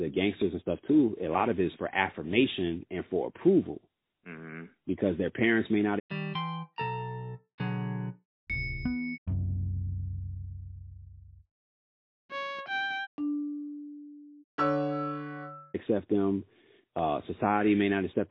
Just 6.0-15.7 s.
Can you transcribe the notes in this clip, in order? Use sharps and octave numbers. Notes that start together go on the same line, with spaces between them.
D#3 G3
E3 G5 C6
B1 C#3 A4 A#5
B2 D3 F#3 G#4
D1 C2 C#7
E3 B3
F#1 C2 F#2
C#5
G5
D4
D3 C#5 E6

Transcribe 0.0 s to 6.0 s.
the gangsters and stuff too. A lot of it is for affirmation and for approval mm-hmm. because their parents may not